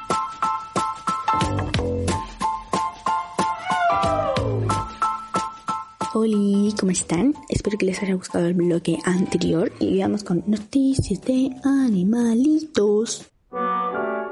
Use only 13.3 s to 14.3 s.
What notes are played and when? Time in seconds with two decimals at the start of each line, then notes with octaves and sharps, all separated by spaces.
13.53 F#3 A#3 B3 B4 D6
13.91 A3 C#4 F#4 G4 D5 F6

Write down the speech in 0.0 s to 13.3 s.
¿Cómo están? Espero que les haya gustado el bloque anterior y vamos con noticias de animalitos.